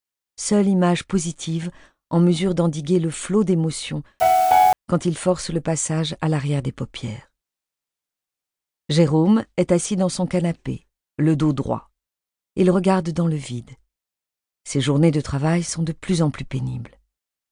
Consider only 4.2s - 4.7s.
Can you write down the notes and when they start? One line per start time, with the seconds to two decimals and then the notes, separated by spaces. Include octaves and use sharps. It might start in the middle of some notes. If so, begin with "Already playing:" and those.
4.21 E5 F#5
4.51 F#5 G#5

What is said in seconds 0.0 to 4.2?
Seule image positive en mesure d'endiguer le flot d'émotions